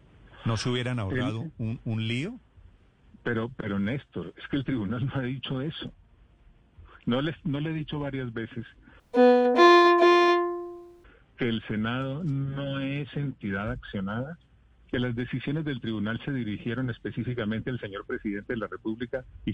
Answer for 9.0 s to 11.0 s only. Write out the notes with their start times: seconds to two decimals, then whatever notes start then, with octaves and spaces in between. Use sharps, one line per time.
9.15 B3
9.56 F4
10.00 F4